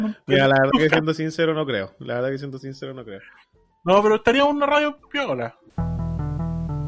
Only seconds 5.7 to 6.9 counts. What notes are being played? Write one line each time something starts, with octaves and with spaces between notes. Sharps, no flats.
E1 E2 B2 E3
E3
D3
E3
D3